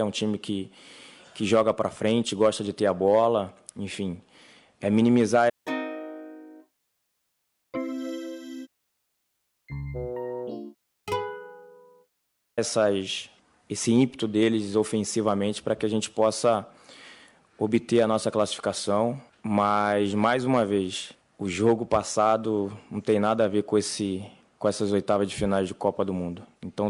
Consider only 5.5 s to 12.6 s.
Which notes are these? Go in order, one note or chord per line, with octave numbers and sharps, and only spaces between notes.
C4 D#4 F#4 A#4
C4 E4 C5
C#2 C#3 C7
B2
A#5
A3 D4 F4
G#4 B4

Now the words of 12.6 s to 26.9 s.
essas, esse ímpeto deles ofensivamente para que a gente possa obter a nossa classificação. Mas mais uma vez, o jogo passado não tem nada a ver com esse com essas oitavas de finais de Copa do Mundo. Então